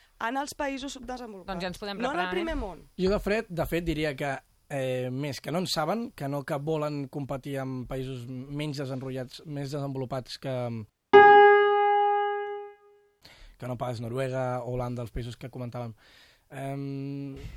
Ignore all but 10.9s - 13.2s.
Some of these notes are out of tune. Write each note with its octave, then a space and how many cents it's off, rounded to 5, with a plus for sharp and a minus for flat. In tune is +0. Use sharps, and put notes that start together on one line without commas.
G#4 -25